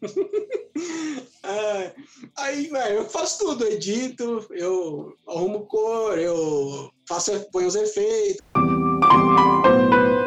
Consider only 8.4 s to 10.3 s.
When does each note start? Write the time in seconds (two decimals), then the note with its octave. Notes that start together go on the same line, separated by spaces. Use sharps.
8.55 E2 C3 G3 D6
9.02 D6
9.10 E2 C3 G3 C6
9.37 B5
9.64 B1 A2 F#3 B3 C5
9.92 B4